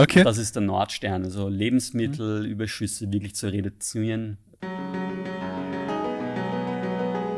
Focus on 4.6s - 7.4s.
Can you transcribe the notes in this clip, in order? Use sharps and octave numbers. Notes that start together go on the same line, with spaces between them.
F#3
C#3
F#3
F#3
F#3
F#2
C#3
F#3
D#4 G#4
B3
B2
F#3
B3
B3
F#3
B3
G#3 G#4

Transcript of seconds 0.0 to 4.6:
Okay. Das ist der Nordstern. Also Lebensmittelüberschüsse mhm. wirklich zu reduzieren